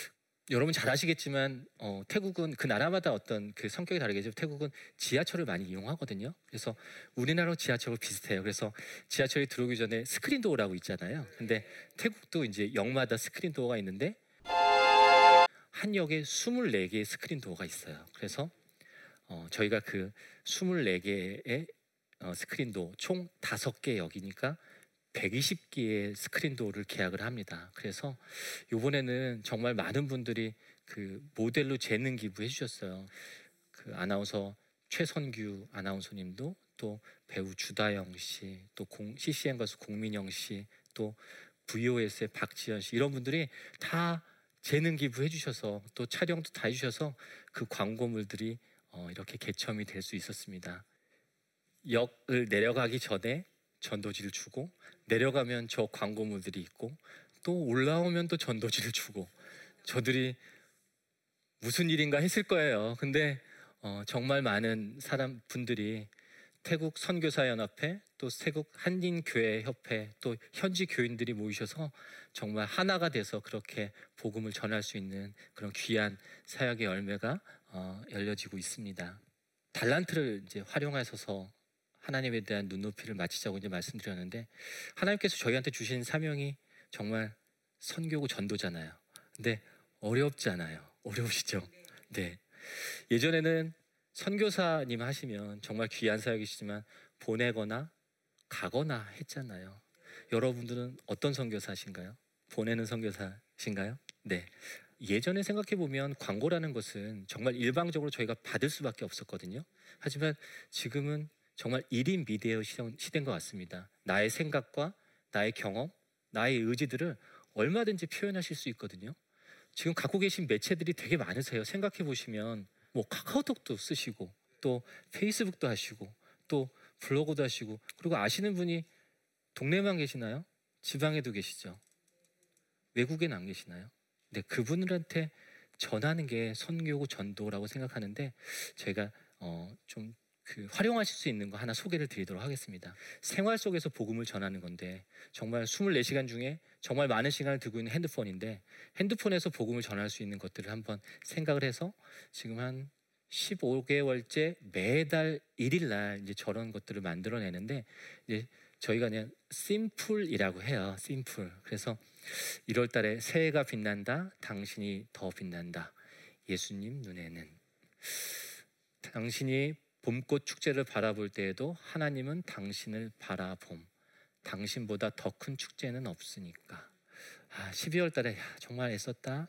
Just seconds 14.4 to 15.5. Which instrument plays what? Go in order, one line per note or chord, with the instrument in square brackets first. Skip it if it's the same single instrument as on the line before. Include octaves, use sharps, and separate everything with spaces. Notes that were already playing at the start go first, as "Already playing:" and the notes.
[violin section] G#4 C5 F5 A5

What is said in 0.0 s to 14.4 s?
여러분 잘 아시겠지만 어, 태국은 그 나라마다 어떤 그 성격이 다르겠죠. 태국은 지하철을 많이 이용하거든요. 그래서 우리나라 지하철과 비슷해요. 그래서 지하철이 들어오기 전에 스크린 도어라고 있잖아요. 근데 태국도 이제 역마다 스크린 도어가 있는데